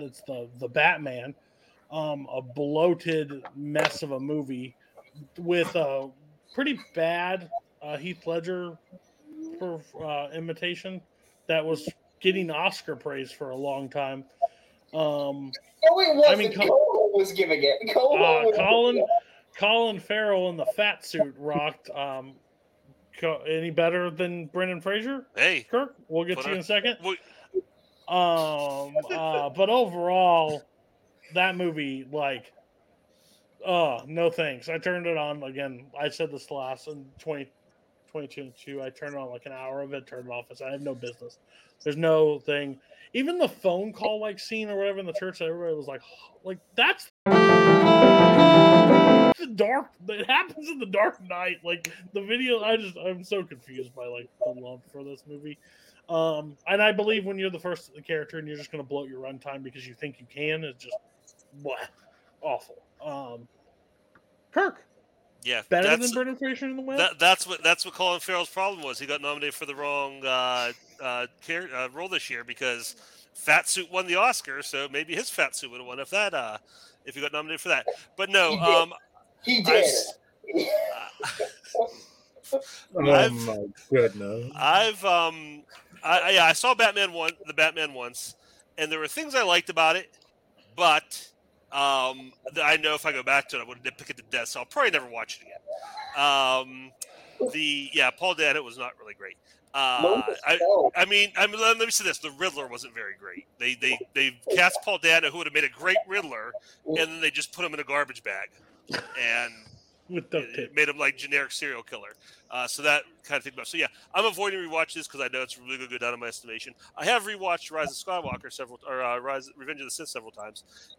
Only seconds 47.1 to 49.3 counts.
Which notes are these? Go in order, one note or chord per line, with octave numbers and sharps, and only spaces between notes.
G3
F3 A3 G4
F3 A3
E3 G3
F3 A3 E4
G3 B3
F3 A3
D3 F3 E4
E3 G3
F3 A3
G3 B3 E4
A3 C4